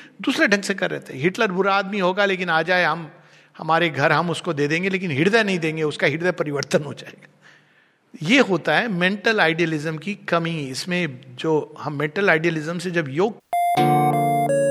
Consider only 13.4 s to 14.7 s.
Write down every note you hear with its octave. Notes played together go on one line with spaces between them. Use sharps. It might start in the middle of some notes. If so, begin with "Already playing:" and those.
F5
D3 F3 A#3 F#5
F5
C#5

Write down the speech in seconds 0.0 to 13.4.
दूसरे ढंग से कर रहे थे। हिटलर बुरा आदमी होगा, लेकिन आ जाए हम, हमारे घर हम उसको दे देंगे, लेकिन हृदय नहीं देंगे, उसका हृदय परिवर्तन हो जाएगा। ये होता है मेंटल आइडियलिज्म की कमी। इसमें जो हम मेंटल आइडियलिज्म से जब योग